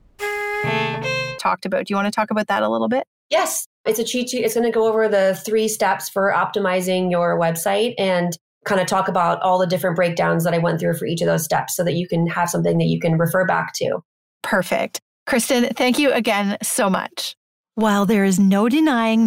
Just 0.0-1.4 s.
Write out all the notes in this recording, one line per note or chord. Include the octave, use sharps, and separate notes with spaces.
G#4
C3 D#3 A3 A#3
C5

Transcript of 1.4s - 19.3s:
talked about. Do you want to talk about that a little bit? Yes, it's a cheat sheet. It's going to go over the three steps for optimizing your website and kind of talk about all the different breakdowns that I went through for each of those steps so that you can have something that you can refer back to. Perfect. Kristin, thank you again so much. While there is no denying